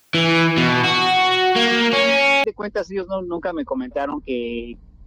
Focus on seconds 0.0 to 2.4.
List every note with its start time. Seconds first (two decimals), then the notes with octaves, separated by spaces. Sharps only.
0.14 E3
0.57 B2
0.84 F#4
1.56 A#3
1.93 C#4